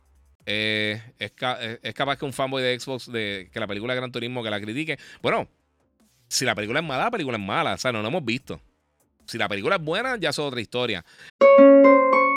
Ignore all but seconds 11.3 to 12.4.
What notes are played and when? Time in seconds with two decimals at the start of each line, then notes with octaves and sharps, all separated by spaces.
11.41 C#5
11.58 C#4
11.84 C5
12.13 C#6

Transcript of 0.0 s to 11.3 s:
Eh, es, capaz que un fanboy de Xbox de que la película de Gran Turismo que la critique. Bueno, si la película es mala, la película es mala. O sea, no lo hemos visto. Si la película es buena, ya es otra historia.